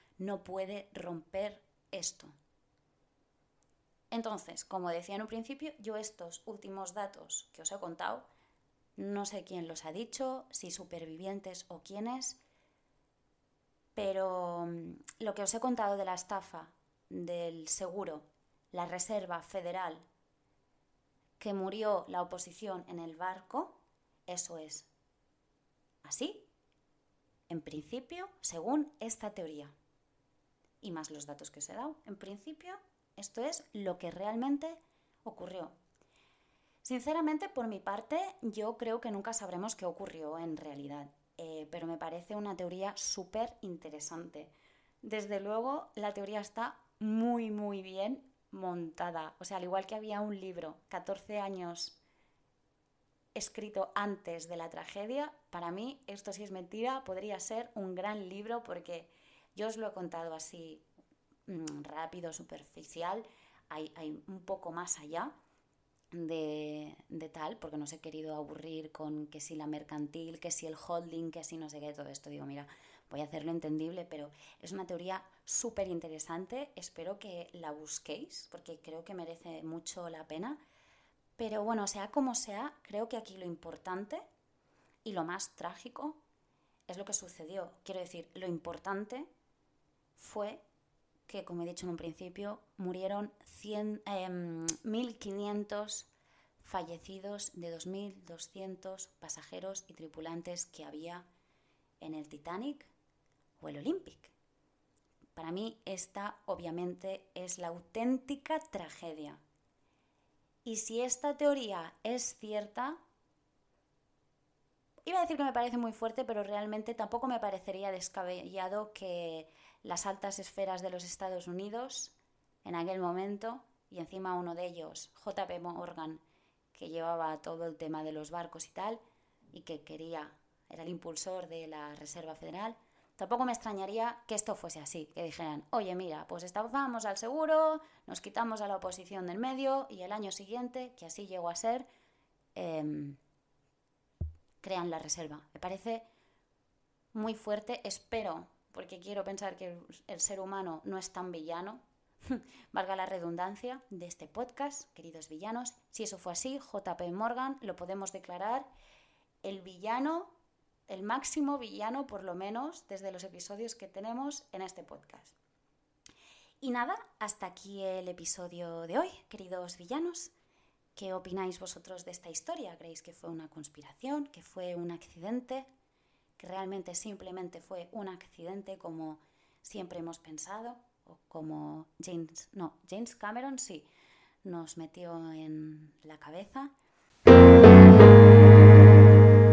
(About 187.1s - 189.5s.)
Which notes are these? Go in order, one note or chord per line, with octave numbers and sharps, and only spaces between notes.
F2 A#3 C4
F#2 A3 B3
G#2 G#3 A#3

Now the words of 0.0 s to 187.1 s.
no puede romper esto. Entonces, como decía en un principio, yo estos últimos datos que os he contado, no sé quién los ha dicho, si supervivientes o quiénes, pero mm, lo que os he contado de la estafa del seguro la Reserva Federal que murió la oposición en el barco, eso es así, en principio, según esta teoría. Y más los datos que os he dado, en principio, esto es lo que realmente ocurrió. Sinceramente, por mi parte, yo creo que nunca sabremos qué ocurrió en realidad, eh, pero me parece una teoría súper interesante. Desde luego, la teoría está muy, muy bien montada. O sea, al igual que había un libro 14 años escrito antes de la tragedia, para mí esto sí es mentira, podría ser un gran libro porque yo os lo he contado así rápido, superficial, hay, hay un poco más allá de, de, tal, porque no os he querido aburrir con que si la mercantil, que si el holding, que si no sé qué, todo esto. Digo, mira, voy a hacerlo entendible, pero es una teoría súper interesante. Espero que la busquéis, porque creo que merece mucho la pena. Pero bueno, sea como sea, creo que aquí lo importante y lo más trágico es lo que sucedió. Quiero decir, lo importante fue que, como he dicho en un principio, murieron 100, 1.500 em, fallecidos de 2.200 pasajeros y tripulantes que había en el Titanic o el Olympic. Para mí esta obviamente es la auténtica tragedia. Y si esta teoría es cierta, Iba a decir que me parece muy fuerte, pero realmente tampoco me parecería descabellado que las altas esferas de los Estados Unidos, en aquel momento, y encima uno de ellos, JP Morgan, que llevaba todo el tema de los barcos y tal, y que quería, era el impulsor de la Reserva Federal, tampoco me extrañaría que esto fuese así, que dijeran, oye, mira, pues estábamos al seguro, nos quitamos a la oposición del medio, y el año siguiente, que así llegó a ser, em, crean la reserva. Me parece muy fuerte, espero, porque quiero pensar que el ser humano no es tan villano, valga la redundancia de este podcast, queridos villanos. Si eso fue así, JP Morgan lo podemos declarar el villano, el máximo villano por lo menos desde los episodios que tenemos en este podcast. Y nada, hasta aquí el episodio de hoy, queridos villanos. ¿Qué opináis vosotros de esta historia? ¿Creéis que fue una conspiración? ¿Que fue un accidente? ¿Que realmente simplemente fue un accidente como siempre hemos pensado? ¿O como James, no, James Cameron sí, nos metió en la cabeza?